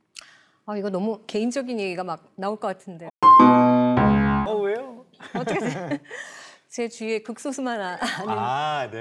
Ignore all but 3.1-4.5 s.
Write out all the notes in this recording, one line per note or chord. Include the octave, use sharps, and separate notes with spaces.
C6
B2
C#2